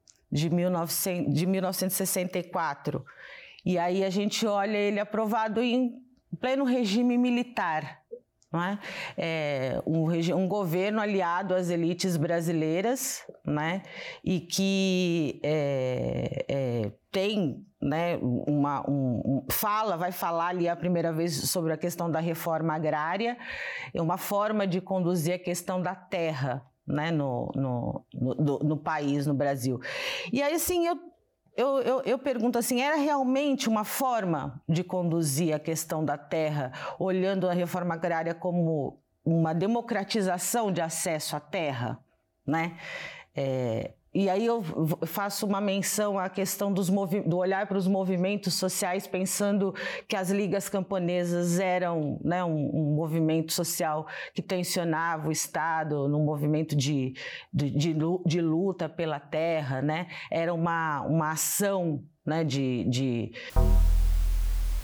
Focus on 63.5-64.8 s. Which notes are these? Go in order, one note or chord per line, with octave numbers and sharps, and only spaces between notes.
E1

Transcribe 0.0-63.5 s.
de, 1900, de 1964. E aí a gente olha ele aprovado em pleno regime militar, não é? é um, um, governo aliado às elites brasileiras, né? E que é, é, tem, né? Uma um, fala, vai falar ali a primeira vez sobre a questão da reforma agrária, é uma forma de conduzir a questão da terra, né? No, no, no, no país, no Brasil. E aí, sim, eu eu, eu, eu, pergunto assim: era realmente uma forma de conduzir a questão da terra, olhando a reforma agrária como uma democratização de acesso à terra? Né? É, e aí eu faço uma menção à questão do olhar para os movimentos sociais, pensando que as ligas camponesas eram né, um, um, movimento social que tensionava o Estado num movimento de, de, de, de luta pela terra, né? era uma, uma ação né, de, de,